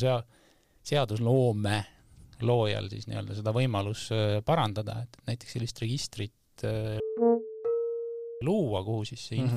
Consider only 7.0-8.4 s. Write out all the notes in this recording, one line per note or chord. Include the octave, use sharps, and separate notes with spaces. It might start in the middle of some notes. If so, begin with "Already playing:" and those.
Already playing: A4
A#3
A#4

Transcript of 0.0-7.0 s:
sea-, seadusloome loojal siis nii-öelda seda võimalus äh, parandada, et näiteks sellist registrit äh,